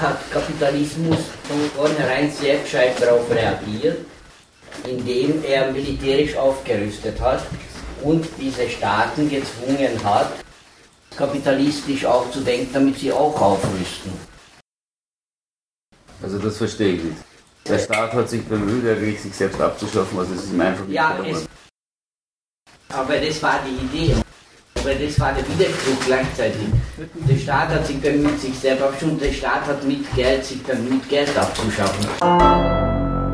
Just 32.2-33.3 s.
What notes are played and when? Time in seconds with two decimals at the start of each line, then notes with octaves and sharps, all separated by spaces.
32.21 F3
32.39 F#1 E5